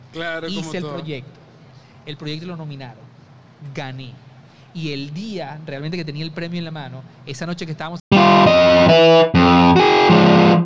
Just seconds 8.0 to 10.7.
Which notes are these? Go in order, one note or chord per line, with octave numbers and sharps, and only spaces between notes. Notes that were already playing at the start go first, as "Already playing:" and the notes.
G3 F4
F2 D#5
B4 E5
F2
F#4 G#4
F3 G#3